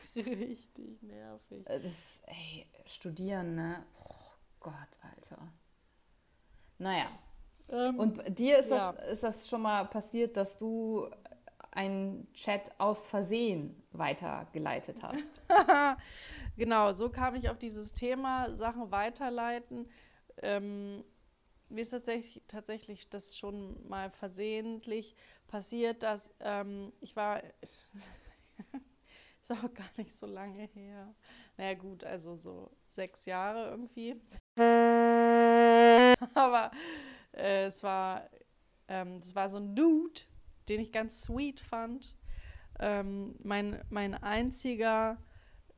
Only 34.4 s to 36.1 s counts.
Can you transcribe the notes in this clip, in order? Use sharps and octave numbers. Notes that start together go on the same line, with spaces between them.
A#3
B3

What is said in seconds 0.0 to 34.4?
Richtig nervig. äh, das, ey, studieren, ne? Oh Gott, Alter. Naja, Ähm, und dir ist, Ja. das, ist das schon mal passiert, dass du einen Chat aus Versehen weitergeleitet hast? Genau, so kam ich auf dieses Thema, Sachen weiterleiten. Ähm, mir ist tatsächlich, tatsächlich das schon mal versehentlich passiert, dass ähm, ich war, ist auch gar nicht so lange her. Naja gut, also so sechs Jahre irgendwie.